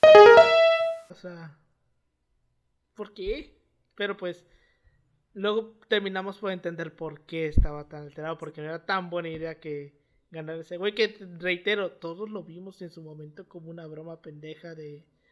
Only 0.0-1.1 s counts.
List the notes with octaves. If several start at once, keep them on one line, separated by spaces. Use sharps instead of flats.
D#5
G#4
A#4
E5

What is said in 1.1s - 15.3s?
O sea, ¿por qué? Pero pues, luego terminamos por entender por qué estaba tan alterado, porque no era tan buena idea que ganar ese güey, que reitero, todos lo vimos en su momento como una broma pendeja de,